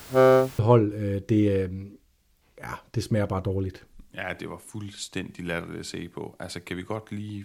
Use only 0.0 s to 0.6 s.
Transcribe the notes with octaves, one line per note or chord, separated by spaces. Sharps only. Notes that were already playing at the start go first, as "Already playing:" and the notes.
C3